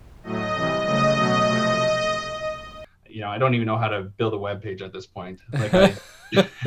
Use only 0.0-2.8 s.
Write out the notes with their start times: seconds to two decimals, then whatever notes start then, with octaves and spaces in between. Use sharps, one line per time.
0.23 A2 F#3 A3 D#5
0.55 C3 E3 G3
0.84 C#3 F#3 A3 D#5
1.15 B2 F#3 A3 D#5
1.45 C3 F3 A3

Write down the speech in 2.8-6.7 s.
You know, I don't even know how to build a web page at this point. Like, I,